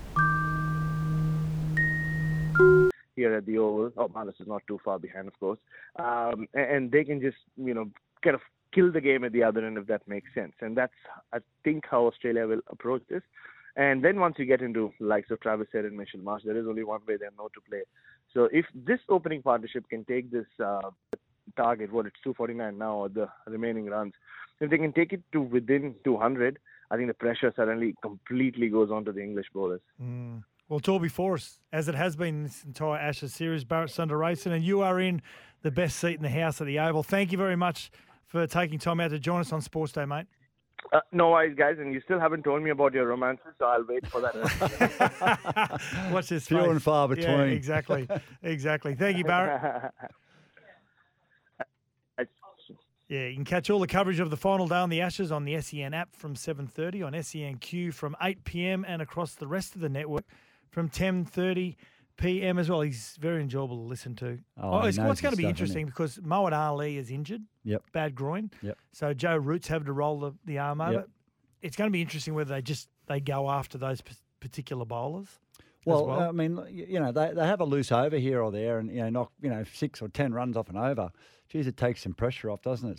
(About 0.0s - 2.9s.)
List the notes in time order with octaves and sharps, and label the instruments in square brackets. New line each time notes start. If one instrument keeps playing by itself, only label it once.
[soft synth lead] D#3 [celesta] D6 G6
[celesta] A#6
F#4 F6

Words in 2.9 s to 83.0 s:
here at the Oval. Oh, Marnus is not too far behind, of course. Um, and, they can just, you know, kind of kill the game at the other end, if that makes sense. And that's, I think, how Australia will approach this. And then once you get into likes of Travis Head and Mitchell Marsh, there is only one way they know to play. So if this opening partnership can take this uh, target, what it's 249 now, or the remaining runs, if they can take it to within 200, I think the pressure suddenly completely goes on to the English bowlers. Mm. Well, it's all before us, as it has been this entire Ashes series. Bharat Sundaresan, and you are in the best seat in the house at the Oval. Thank you very much for taking time out to join us on Sports Day, mate. Uh, no worries, guys, and you still haven't told me about your romances, so I'll wait for that. Watch this Few and far Yeah, between. exactly, exactly. Thank you, Bharat. Yeah, you can catch all the coverage of the final day on the Ashes on the SEN app from 7.30, on SENQ from 8 p.m. and across the rest of the network from 10.30 p.m. as well. He's very enjoyable to listen to. Oh, oh he it's, what's going to be stuff, interesting because Moeen Ali is injured, Yep. bad groin. Yep. So Joe Roots having to roll the, the arm over. Yep. It's going to be interesting whether they just they go after those p- particular bowlers. Well, well. I mean, you know, they, they have a loose over here or there, and you know, knock you know six or ten runs off an over. Geez, it takes some pressure off, doesn't it?